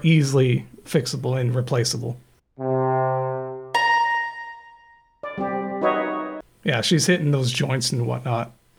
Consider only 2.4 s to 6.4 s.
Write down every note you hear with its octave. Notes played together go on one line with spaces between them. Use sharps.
C3
A#5
D5
G3 C4 G4
D#4 F#4 B4 C#5 D#5 E5